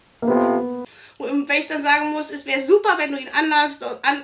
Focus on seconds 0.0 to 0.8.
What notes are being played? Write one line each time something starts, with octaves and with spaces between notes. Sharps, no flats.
A#3
F2 C3 F3 B3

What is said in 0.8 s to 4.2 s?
Und wenn ich dann sagen muss, es wäre super, wenn du ihn anläufst und an,